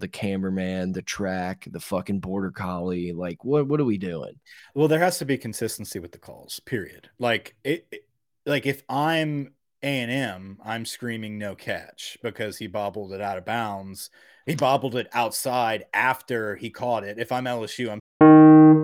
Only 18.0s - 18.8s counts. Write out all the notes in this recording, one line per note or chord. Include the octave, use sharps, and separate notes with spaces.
D#3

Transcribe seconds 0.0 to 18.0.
the cameraman, the track, the fucking border collie. Like what what are we doing? Well, there has to be consistency with the calls. Period. Like it, it like if I'm A and M, I'm screaming no catch because he bobbled it out of bounds. He bobbled it outside after he caught it. If I'm LSU, I'm